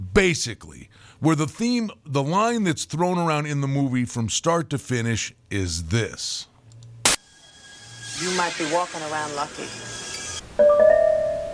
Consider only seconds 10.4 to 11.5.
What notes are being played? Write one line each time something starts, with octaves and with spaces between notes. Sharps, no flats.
D5
D6
D#5
E5